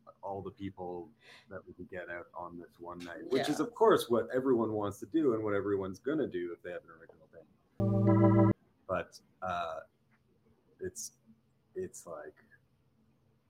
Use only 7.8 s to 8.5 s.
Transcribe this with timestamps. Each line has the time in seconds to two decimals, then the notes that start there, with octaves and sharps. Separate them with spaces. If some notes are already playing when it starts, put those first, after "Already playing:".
Already playing: A2 G3
8.07 E4